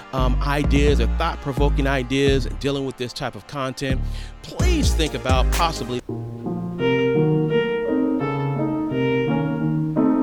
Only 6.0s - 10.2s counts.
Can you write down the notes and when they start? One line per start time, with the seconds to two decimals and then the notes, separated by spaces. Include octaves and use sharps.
6.09 A#2
6.44 F3 A3
6.79 C3 A#4
7.15 D#3 F#3 A#3 F4
7.50 A3 A#4
7.85 C4 D#4 A4 C#5
8.20 C#3 A4
8.56 A3 D#4
8.91 C3 A#4
9.26 D#3 A#3 C#4
9.61 D#3
9.96 A3 C4 D#4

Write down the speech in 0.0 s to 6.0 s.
um, ideas or thought provoking ideas dealing with this type of content, please think about possibly